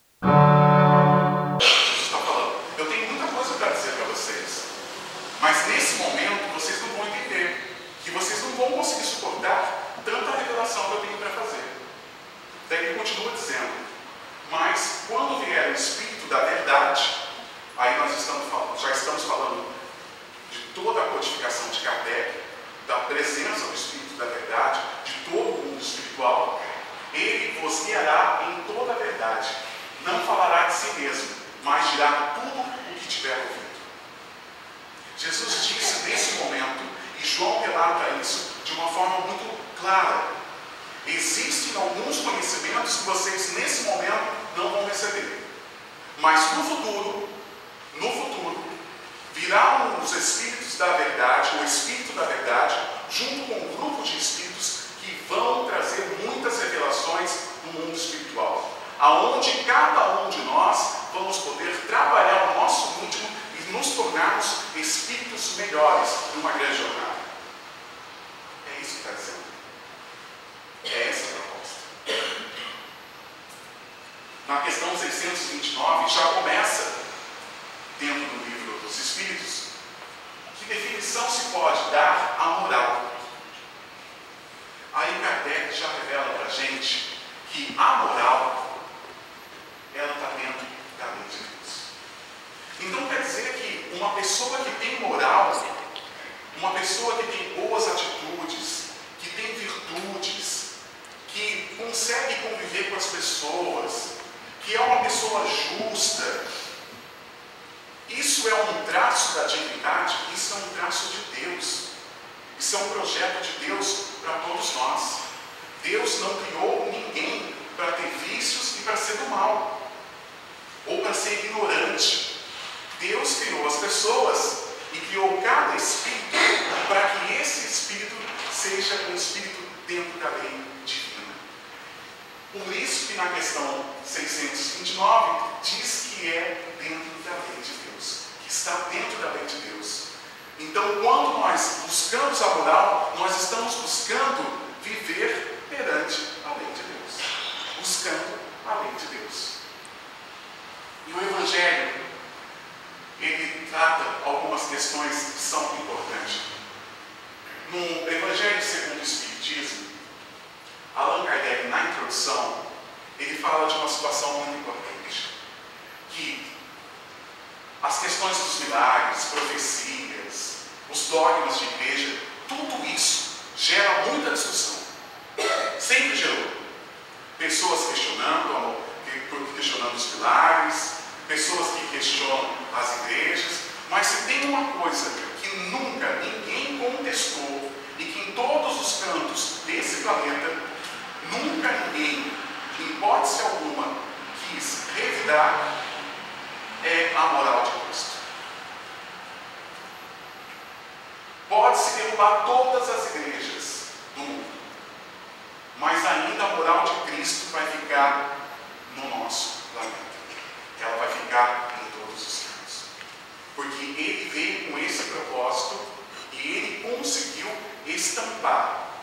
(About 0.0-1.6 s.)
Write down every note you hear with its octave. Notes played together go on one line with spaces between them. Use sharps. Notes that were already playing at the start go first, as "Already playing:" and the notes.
D3 F#3